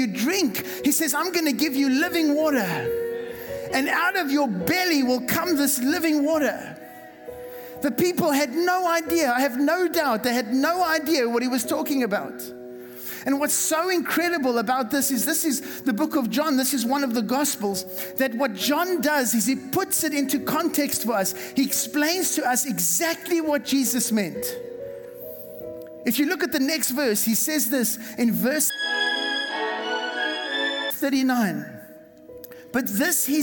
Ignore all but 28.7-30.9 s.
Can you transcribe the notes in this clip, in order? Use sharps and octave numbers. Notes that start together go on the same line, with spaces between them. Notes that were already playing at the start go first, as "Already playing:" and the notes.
Already playing: G#6
B3 E4 G#4
C#4 G#4
A3 D#4 F#4 A4
B3 E4 A4 F#6
D#4 F#4 A4 G#6
C#4 E4 A4 A6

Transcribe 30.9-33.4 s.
39 But this he